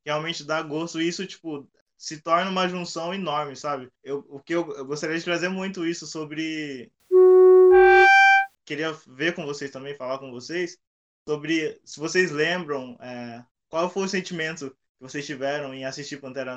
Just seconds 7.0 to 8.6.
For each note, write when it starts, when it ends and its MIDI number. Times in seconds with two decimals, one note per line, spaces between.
7.12 8.02 66
7.74 8.42 79